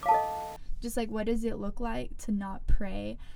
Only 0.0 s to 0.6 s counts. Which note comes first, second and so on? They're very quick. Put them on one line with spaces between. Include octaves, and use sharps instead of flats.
D6 F5 A5 A4 D#5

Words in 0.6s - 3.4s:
just like what does it look like to not pray